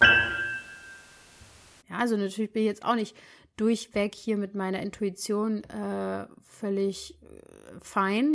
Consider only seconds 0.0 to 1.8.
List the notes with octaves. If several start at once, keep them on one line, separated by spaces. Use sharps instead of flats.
F6 G6 G#6 E7 F#7